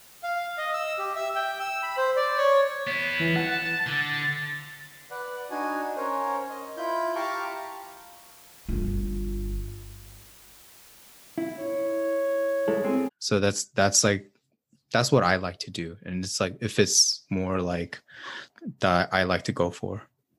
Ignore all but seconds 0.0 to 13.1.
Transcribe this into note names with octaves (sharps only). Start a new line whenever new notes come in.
F5
D#5
E6
G4
E5
G5
E6
B5
C5
D5
C#5
B3 E4
E3
F#5 A5
A6
D3
B4 D5 F#5
D4 D#4 F#4 G#5
C#4 A#4 C5 C#5
D#5
E4 F4 B5 G6
G4 F5 A5 A#5 C#6 D6
G1 F4
E4
C#5
G#3 E4 A4
C4 G#4